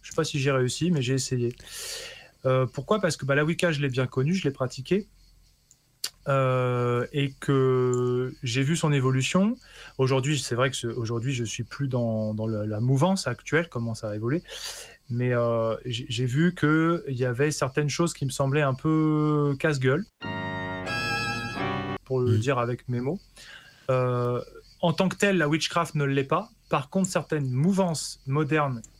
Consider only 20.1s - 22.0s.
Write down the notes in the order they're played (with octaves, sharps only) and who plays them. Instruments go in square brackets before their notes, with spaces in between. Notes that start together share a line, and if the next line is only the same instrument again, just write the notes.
[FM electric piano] G#1 F6 [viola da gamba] F#2 [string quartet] A#5
[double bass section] G1 A#2 [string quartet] G#5 E6 G6
[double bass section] C2 G2 [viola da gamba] C#3 G3 F#4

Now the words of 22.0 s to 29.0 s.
pour le mmh. dire avec mes mots. Euh, en tant que tel, la witchcraft ne l'est pas. Par contre, certaines mouvances modernes,